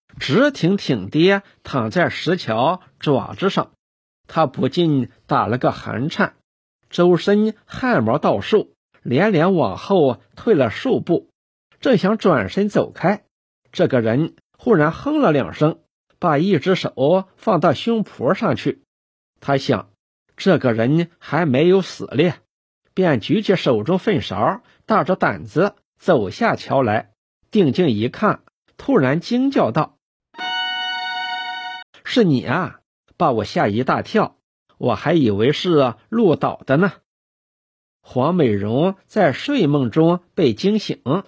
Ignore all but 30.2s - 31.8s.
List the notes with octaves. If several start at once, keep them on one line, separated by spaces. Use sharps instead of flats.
F#5 A#5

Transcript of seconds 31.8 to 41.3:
：“是你啊！”把我吓一大跳。我还以为是鹿倒的呢。黄美荣在睡梦中被惊醒，